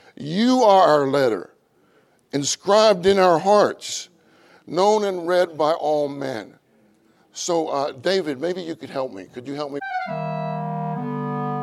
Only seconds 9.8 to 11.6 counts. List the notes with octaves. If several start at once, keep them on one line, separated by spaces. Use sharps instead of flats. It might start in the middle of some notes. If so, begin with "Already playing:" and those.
G5
F#5
F5
D#3 G3 A#3 E5
D3 G3 B3